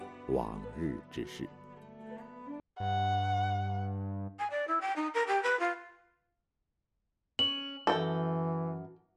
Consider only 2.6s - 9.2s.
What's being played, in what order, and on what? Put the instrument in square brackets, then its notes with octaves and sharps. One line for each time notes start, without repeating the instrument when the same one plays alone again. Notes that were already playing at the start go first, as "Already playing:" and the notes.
[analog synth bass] G2 [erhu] F#5
[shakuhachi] G#5
D5
E4
G5
D#4
A#4
G4
B4
F4
[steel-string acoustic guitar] C#4 [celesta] F#7
[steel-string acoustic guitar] F#2 [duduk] E3 [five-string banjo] A4 G5